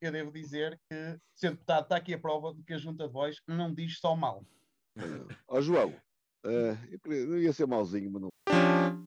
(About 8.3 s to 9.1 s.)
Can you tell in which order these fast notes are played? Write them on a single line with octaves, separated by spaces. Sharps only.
G4 D4 F3 C#4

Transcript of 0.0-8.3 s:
eu devo dizer que, sendo deputado, está aqui a prova de que a Junta de Voz não diz só mal. Ó João, eh, eu, queria- eu ia ser mauzinho, mas não